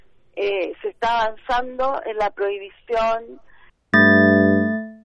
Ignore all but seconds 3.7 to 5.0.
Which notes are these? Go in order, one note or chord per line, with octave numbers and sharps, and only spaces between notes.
G2 A3 A6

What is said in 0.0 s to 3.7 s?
Eh, se está avanzando en la prohibición